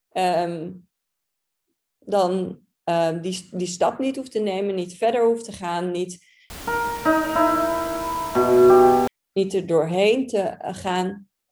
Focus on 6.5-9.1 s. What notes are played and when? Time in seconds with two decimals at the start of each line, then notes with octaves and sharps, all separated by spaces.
6.67 A#4
7.05 D#4
7.35 E4
8.35 B2
8.69 G4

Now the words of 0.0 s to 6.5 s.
Ehm, dan uh, die, die stap niet hoeft te nemen, niet verder hoeft te gaan, niet,